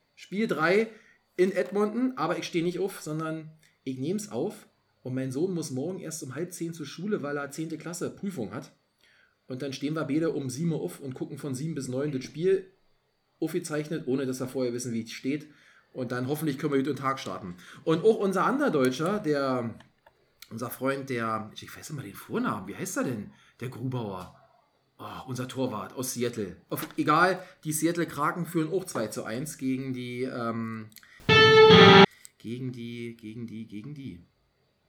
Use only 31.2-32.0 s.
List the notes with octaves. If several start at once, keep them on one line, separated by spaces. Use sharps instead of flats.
A4
G3 G#4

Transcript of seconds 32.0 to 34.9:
gegen die, gegen die, gegen die.